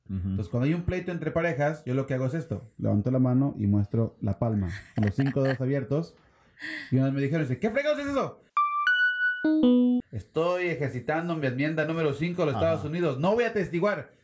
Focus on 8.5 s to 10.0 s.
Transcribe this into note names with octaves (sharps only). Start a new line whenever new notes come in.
D6
F#6
D#4
B3